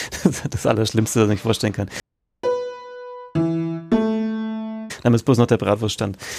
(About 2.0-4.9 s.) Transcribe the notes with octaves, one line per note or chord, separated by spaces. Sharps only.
B4
E3
A3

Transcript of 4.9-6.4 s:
Da muss bloß noch der Bratwurststand